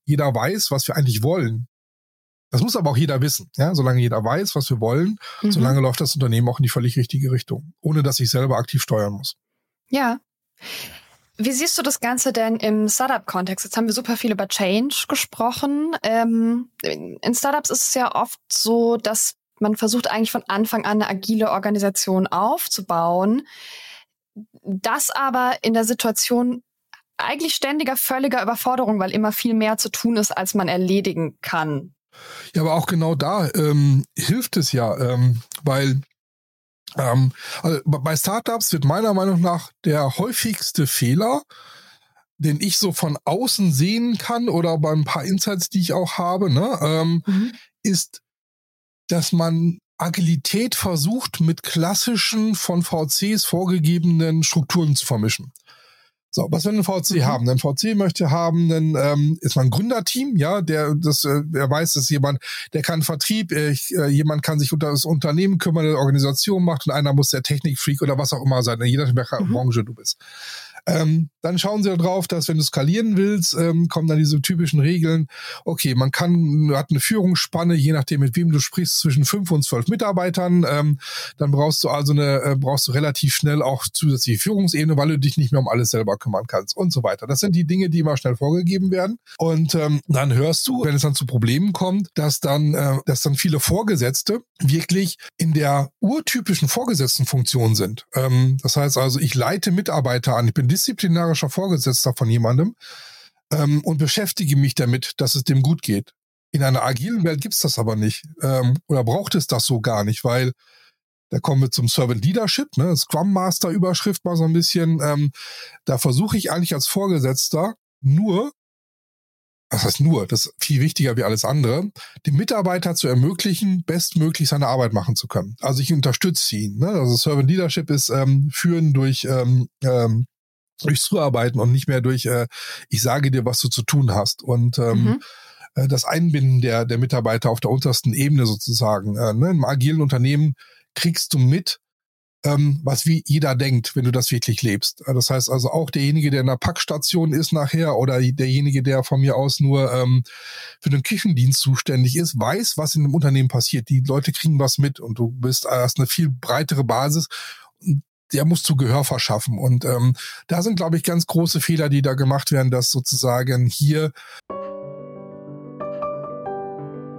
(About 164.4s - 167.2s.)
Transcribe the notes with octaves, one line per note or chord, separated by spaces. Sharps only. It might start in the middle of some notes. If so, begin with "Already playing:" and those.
G3 C#5 C#6
D4
D3
B3
G3
D4
D3
B3
G3 D5 D6
D4
D5 D6
D3
D5 D6
B3
G3 G4 G5
D4
D3
B3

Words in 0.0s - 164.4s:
jeder weiß, was wir eigentlich wollen. Das muss aber auch jeder wissen. Ja, solange jeder weiß, was wir wollen, mhm. solange läuft das Unternehmen auch in die völlig richtige Richtung, ohne dass ich selber aktiv steuern muss. Ja. Wie siehst du das Ganze denn im Startup-Kontext? Jetzt haben wir super viel über Change gesprochen. Ähm, in Startups ist es ja oft so, dass man versucht eigentlich von Anfang an eine agile Organisation aufzubauen. Das aber in der Situation eigentlich ständiger, völliger Überforderung, weil immer viel mehr zu tun ist, als man erledigen kann. Ja, aber auch genau da ähm, hilft es ja, ähm, weil ähm, also bei Startups wird meiner Meinung nach der häufigste Fehler, den ich so von außen sehen kann oder bei ein paar Insights, die ich auch habe, ne, ähm, mhm. ist, dass man Agilität versucht, mit klassischen von VCs vorgegebenen Strukturen zu vermischen. So, was will ein VC mhm. haben? Ein VC möchte haben, dann ähm, ist man ein Gründerteam, ja, der das, äh, er weiß, dass jemand, der kann Vertrieb, äh, äh, jemand kann sich unter das Unternehmen kümmern, eine Organisation macht und einer muss der Technikfreak oder was auch immer sein, je nachdem, welcher mhm. Branche du bist. Ähm, dann schauen sie darauf, dass wenn du skalieren willst, ähm, kommen dann diese typischen Regeln. Okay, man kann, hat eine Führungsspanne, je nachdem mit wem du sprichst, zwischen fünf und zwölf Mitarbeitern. Ähm, dann brauchst du also eine, äh, brauchst du relativ schnell auch zusätzliche Führungsebene, weil du dich nicht mehr um alles selber kümmern kannst und so weiter. Das sind die Dinge, die immer schnell vorgegeben werden. Und ähm, dann hörst du, wenn es dann zu Problemen kommt, dass dann, äh, dass dann viele Vorgesetzte wirklich in der urtypischen Vorgesetztenfunktion sind. Ähm, das heißt also, ich leite Mitarbeiter an, ich bin disziplinarischer Vorgesetzter von jemandem ähm, und beschäftige mich damit, dass es dem gut geht. In einer agilen Welt gibt's das aber nicht ähm, oder braucht es das so gar nicht, weil da kommen wir zum Servant Leadership, ne, Scrum Master Überschrift mal so ein bisschen. Ähm, da versuche ich eigentlich als Vorgesetzter nur, das heißt nur, das ist viel wichtiger wie alles andere, dem Mitarbeiter zu ermöglichen, bestmöglich seine Arbeit machen zu können. Also ich unterstütze ihn. Ne? Also Servant Leadership ist ähm, führen durch ähm, ähm, durchs Zuarbeiten und nicht mehr durch, äh, ich sage dir, was du zu tun hast. Und ähm, mhm. äh, das Einbinden der, der Mitarbeiter auf der untersten Ebene sozusagen. Äh, ne? Im agilen Unternehmen kriegst du mit, ähm, was wie jeder denkt, wenn du das wirklich lebst. Das heißt also auch derjenige, der in der Packstation ist nachher oder derjenige, der von mir aus nur ähm, für den Küchendienst zuständig ist, weiß, was in dem Unternehmen passiert. Die Leute kriegen was mit und du bist hast eine viel breitere Basis der muss zu Gehör verschaffen. Und ähm, da sind, glaube ich, ganz große Fehler, die da gemacht werden, dass sozusagen hier